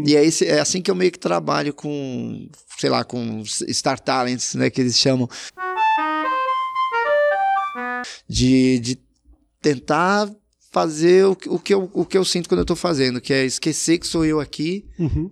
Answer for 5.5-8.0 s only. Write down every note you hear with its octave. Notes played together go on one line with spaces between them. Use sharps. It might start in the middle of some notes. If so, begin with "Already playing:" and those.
F#4
A5
D#4
C5
C6
C6
A#4
D5
G5
D6
B3